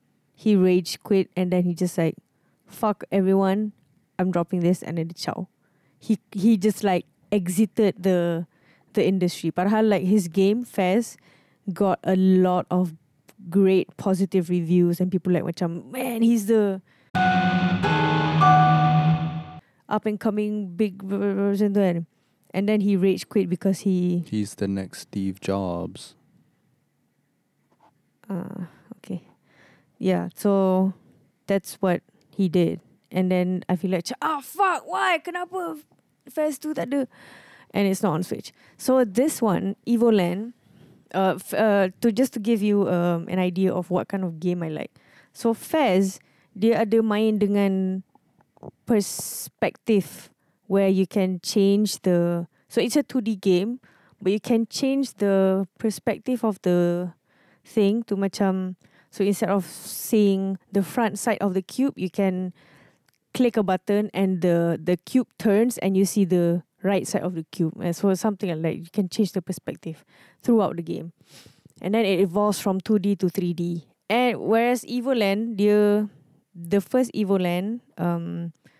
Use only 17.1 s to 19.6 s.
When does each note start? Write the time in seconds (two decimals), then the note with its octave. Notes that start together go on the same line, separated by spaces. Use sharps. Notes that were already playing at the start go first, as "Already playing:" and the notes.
17.15 F#2 F3 F#5
17.83 E2 D#3 G#4 A4 B4
18.41 F#5 D6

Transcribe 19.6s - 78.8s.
up and coming big version tu kan. And then he rage quit because he He's the next Steve Jobs. uh, okay. Yeah, so that's what he did. And then I feel like, ah, fuck, why? Kenapa Fast 2 tak ada? And it's not on Switch. So this one, Evoland, uh, f- uh, to just to give you um, an idea of what kind of game I like. So Fez, dia ada main dengan perspective where you can change the so it's a 2D game but you can change the perspective of the thing to macam So instead of seeing the front side of the cube, you can click a button and the the cube turns and you see the right side of the cube. And so something like. You can change the perspective throughout the game. And then it evolves from 2D to 3D. And whereas Evoland, the the first Evoland, um,